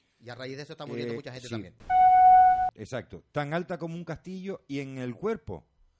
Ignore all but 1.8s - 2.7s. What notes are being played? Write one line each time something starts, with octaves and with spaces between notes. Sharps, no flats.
F#5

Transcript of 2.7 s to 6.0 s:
Exacto. Tan alta como un castillo y en el cuerpo